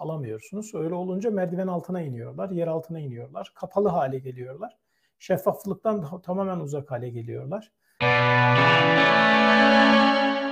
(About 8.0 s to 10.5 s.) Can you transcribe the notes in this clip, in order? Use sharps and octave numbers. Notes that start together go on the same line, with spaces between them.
B2 B4 D5
C#3 E3
A3 C#4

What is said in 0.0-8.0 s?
Alamıyorsunuz. Öyle olunca merdiven altına iniyorlar, yer altına iniyorlar. Kapalı hale geliyorlar. Şeffaflıktan tamamen uzak hale geliyorlar